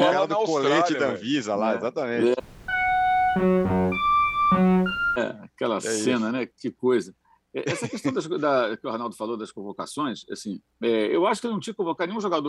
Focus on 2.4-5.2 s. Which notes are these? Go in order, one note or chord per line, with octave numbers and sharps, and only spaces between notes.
F#5
F#3
F#2
D6
F#3
F6